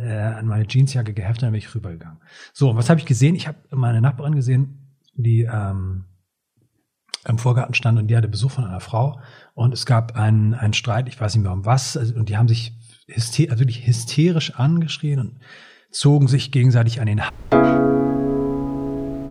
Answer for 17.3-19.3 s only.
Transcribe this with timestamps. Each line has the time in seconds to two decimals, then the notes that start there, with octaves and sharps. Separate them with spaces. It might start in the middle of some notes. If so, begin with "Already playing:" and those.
17.52 C#3 B3 E4 G#4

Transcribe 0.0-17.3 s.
äh, an meine Jeansjacke geheftet, dann bin ich rübergegangen. So, und was habe ich gesehen? Ich habe meine Nachbarin gesehen, die ähm, im Vorgarten stand und die hatte Besuch von einer Frau und es gab einen, einen Streit, ich weiß nicht mehr um was, also, und die haben sich hyster also wirklich hysterisch angeschrien und zogen sich gegenseitig an den